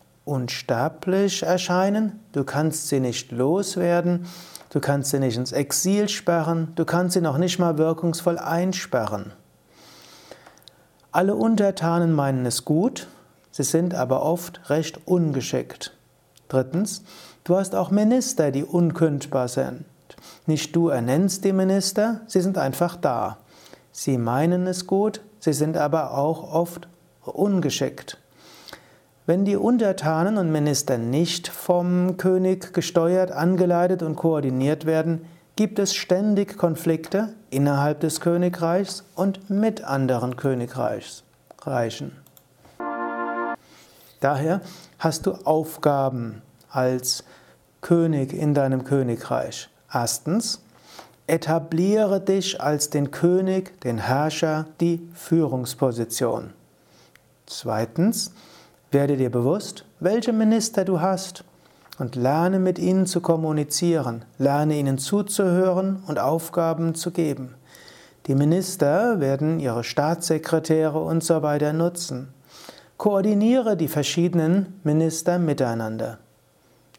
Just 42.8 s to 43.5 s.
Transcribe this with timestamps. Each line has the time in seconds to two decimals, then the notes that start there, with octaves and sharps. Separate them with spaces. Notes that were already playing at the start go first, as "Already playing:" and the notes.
Already playing: A#3 D4 F4